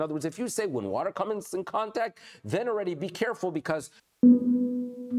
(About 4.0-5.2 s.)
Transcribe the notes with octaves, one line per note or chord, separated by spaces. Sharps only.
B3